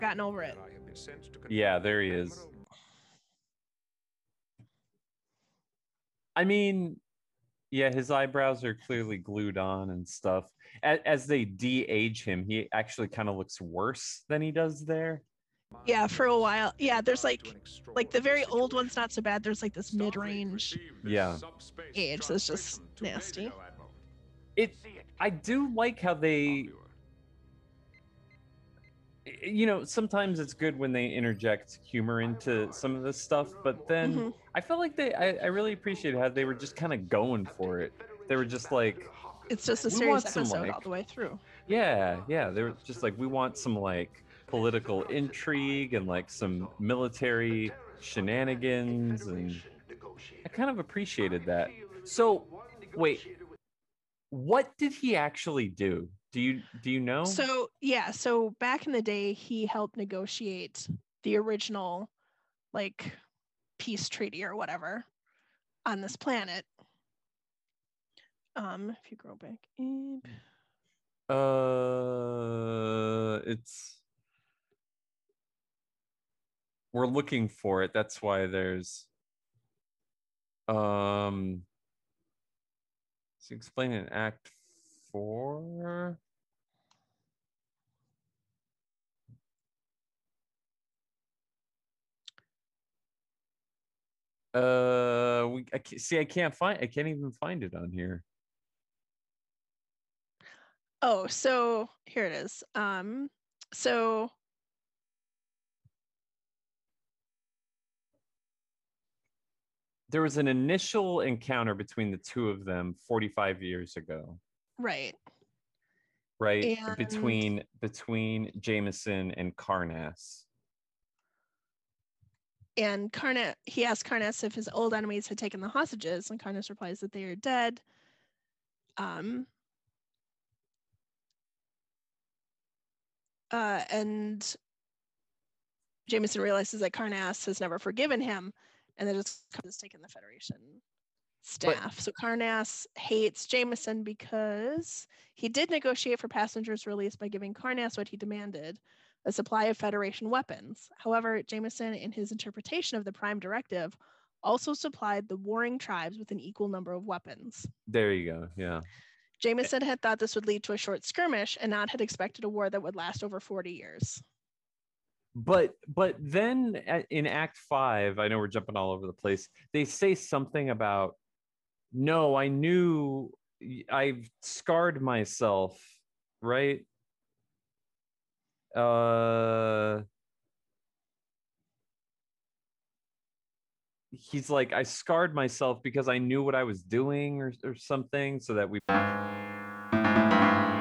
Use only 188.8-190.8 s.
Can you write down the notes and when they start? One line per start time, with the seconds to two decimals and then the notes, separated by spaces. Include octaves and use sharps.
188.89 G2
188.94 G#2
189.92 A2
190.04 G#2
190.16 A2
190.31 G2
190.42 G#2